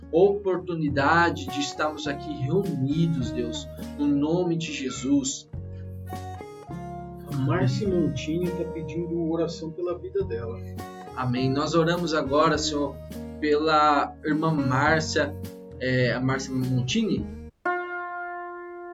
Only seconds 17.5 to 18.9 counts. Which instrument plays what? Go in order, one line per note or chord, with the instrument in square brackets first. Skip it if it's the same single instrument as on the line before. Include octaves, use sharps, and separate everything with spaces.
[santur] F4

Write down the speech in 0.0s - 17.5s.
oportunidade de estarmos aqui reunidos, Deus, no nome de Jesus. A Márcia Montini está pedindo oração pela vida dela. Amém. Nós oramos agora, Senhor, pela irmã Márcia, é, a Márcia Montini?